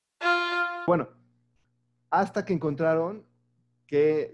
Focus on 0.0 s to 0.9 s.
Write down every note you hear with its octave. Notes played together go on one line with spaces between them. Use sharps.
F4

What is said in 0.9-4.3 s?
bueno, hasta que encontraron que